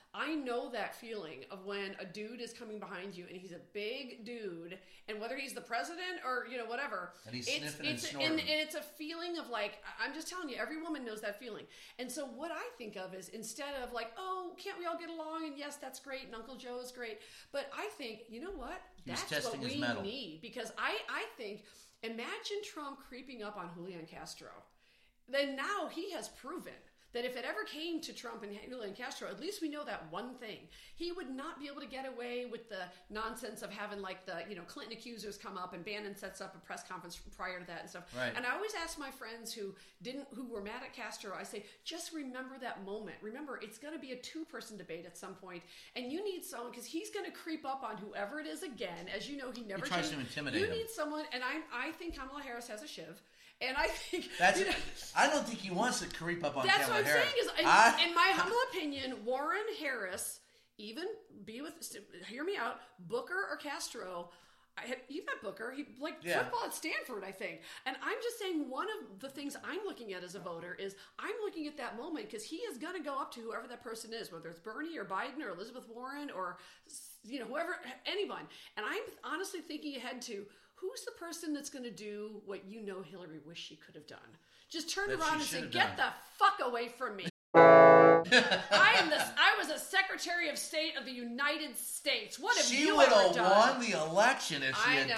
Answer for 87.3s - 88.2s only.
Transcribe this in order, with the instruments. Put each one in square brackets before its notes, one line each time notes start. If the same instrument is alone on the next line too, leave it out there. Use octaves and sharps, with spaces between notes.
[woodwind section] A2 C#3 E3